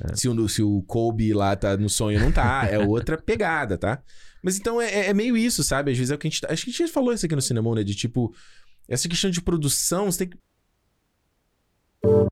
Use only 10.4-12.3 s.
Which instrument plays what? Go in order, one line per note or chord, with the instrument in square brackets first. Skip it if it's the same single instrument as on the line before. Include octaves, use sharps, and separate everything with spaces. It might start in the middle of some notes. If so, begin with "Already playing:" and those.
[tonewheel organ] G2 A#2 G3 [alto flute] A4